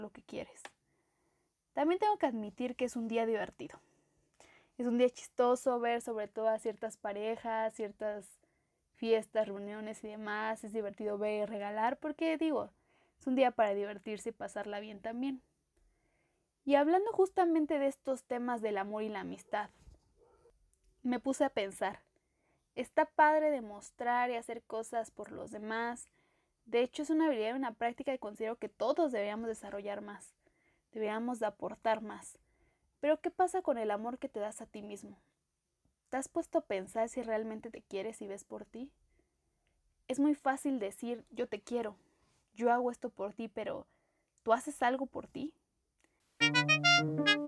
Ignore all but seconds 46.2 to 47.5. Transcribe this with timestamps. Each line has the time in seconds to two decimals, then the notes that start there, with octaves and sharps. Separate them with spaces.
46.40 D3 A#4
46.55 D3 B4
46.69 D#5
46.84 F5
46.98 D#3
47.08 D#3
47.18 D4
47.26 G#4